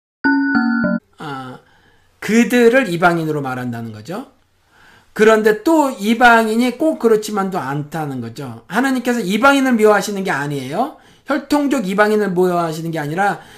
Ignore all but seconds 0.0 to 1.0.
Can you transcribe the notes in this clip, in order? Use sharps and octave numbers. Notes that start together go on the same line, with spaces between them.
C#4 F#6
A#3 F6
F#3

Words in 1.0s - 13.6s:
아, 그들을 이방인으로 말한다는 거죠. 그런데 또 이방인이 꼭 그렇지만도 않다는 거죠. 하나님께서 이방인을 미워하시는 게 아니에요. 혈통적 이방인을 미워하시는 게 아니라